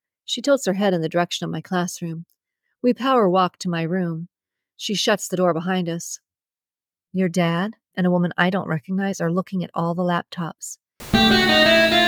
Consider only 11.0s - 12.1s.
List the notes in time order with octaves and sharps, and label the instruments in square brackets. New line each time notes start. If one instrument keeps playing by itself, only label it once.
[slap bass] A3 [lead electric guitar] G4
[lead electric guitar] F#4
D#4
E4
F4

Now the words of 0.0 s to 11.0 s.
She tilts her head in the direction of my classroom. We power walk to my room. She shuts the door behind us. Your dad and a woman I don't recognize are looking at all the laptops.